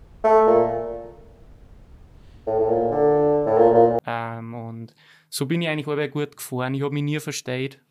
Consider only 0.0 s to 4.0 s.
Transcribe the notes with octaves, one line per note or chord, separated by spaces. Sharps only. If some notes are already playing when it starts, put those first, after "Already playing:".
A3
A#2
A2
A2
A#2
D3
A2
A#2
A#2